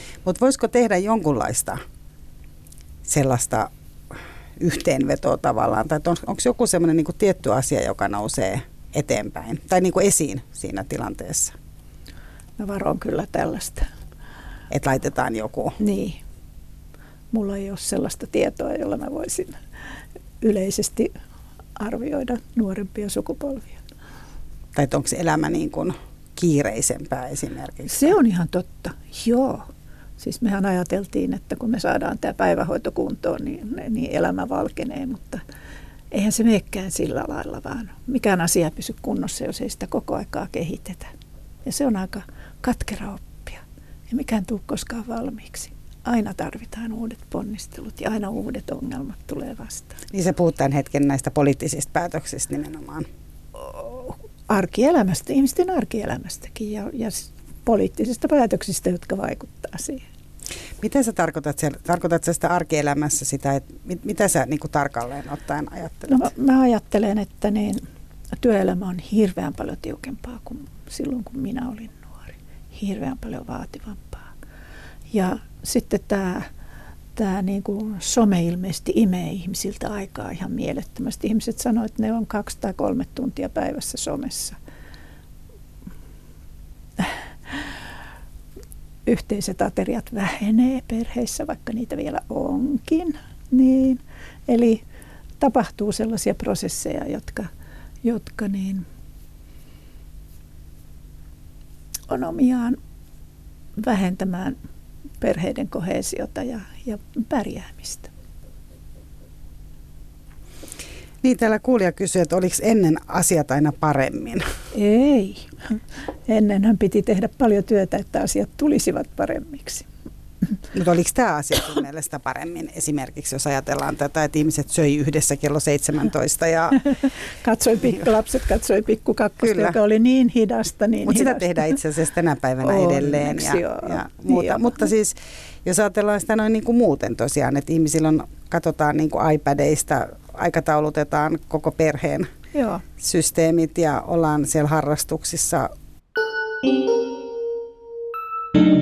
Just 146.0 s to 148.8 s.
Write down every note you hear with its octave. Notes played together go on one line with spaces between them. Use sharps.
A4 F#6
C4 C#4 G4
A#4
E6
C#3 F#3 A3 D4 D#4